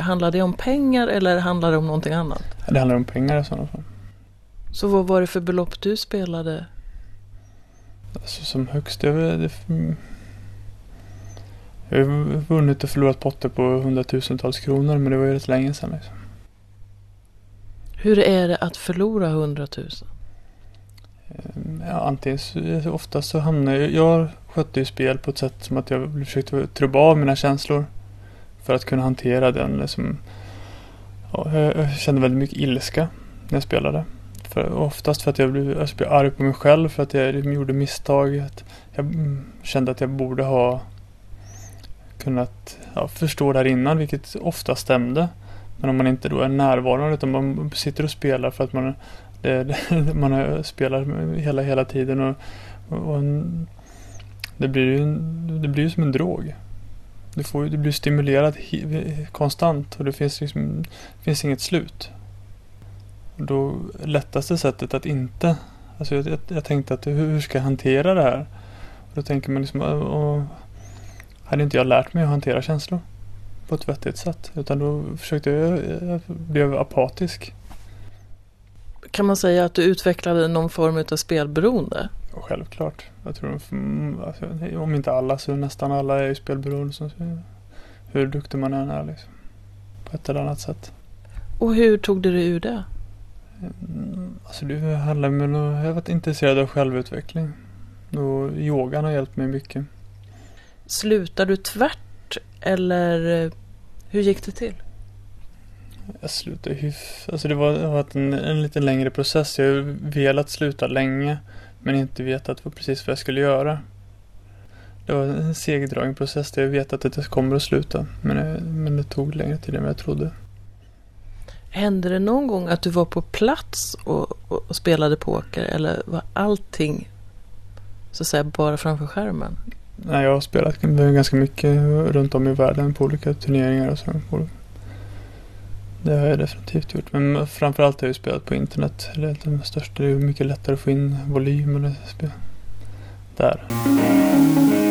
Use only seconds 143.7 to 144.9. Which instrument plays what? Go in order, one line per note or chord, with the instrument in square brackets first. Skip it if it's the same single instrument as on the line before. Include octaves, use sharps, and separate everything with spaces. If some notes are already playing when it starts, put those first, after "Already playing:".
Already playing: [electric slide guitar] A#2
[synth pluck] C#4
[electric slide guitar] G3 A#3 D#4
[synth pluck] C#4
[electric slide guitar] D#3 [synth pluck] C#4
[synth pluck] C#4
[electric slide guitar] G#3 D#4